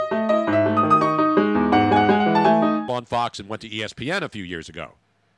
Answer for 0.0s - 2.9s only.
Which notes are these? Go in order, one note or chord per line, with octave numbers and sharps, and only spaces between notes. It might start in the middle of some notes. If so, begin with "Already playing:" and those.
Already playing: D#5
A3
E4 D#5
G#2
E5
A3
D#6
D#3
D#6
D#4 C#6
D#4
G#3
E2
G#2 F#5
G#3 G#5
F#5
G#3 G#5
F#5
E3
A5
A3 G#5
D#4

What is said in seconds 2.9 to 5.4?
on Fox, and went to ESPN a few years ago.